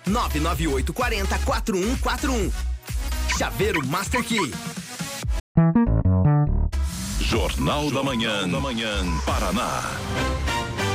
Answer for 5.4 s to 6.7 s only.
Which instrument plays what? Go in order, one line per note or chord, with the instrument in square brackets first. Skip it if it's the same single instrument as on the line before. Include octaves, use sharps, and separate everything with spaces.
[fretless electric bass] E3
A#3
A1
F#2
D3
D1